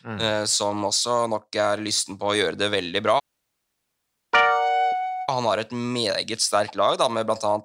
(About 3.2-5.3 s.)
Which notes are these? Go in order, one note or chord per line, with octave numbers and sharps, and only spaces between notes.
A#4 D5 F#5